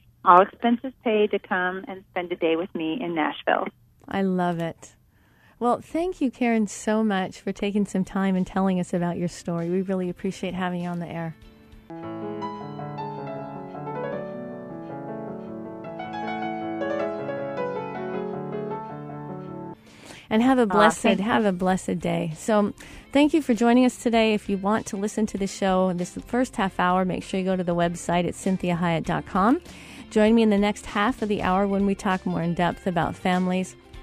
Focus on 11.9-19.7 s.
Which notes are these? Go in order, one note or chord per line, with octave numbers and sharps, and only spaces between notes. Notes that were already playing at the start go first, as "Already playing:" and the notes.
Already playing: E3
A2
G#3
G#3 B5
D3
D3
G#3 A5
C#3
E5
C#3
F#3
D3
A4
A3 B4
C#5
F#3 D5
B2
A3
E3
C#3
A3
F#3
A2
A3
E3 E5
A2 F#5
G#5
A3
F#5
E3 F#5
A2
G#3 C#5
D5
G#3 E5
C#3
C#5
C#3
F#3 B4
C#3 A4
A3 F#4
F#3 G#4
D3 G#4
A3 G#4
A3 A4
D3
D3
F#3
A2